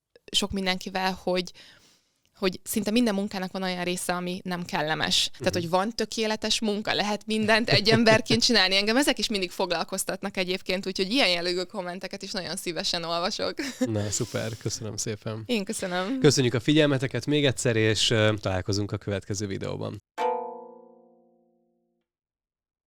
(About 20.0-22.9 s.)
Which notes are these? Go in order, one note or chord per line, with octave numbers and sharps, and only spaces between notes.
F3 A#3 B3